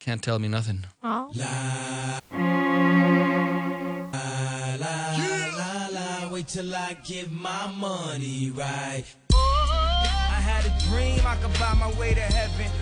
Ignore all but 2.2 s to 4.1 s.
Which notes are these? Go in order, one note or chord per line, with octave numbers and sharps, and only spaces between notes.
F3 C#4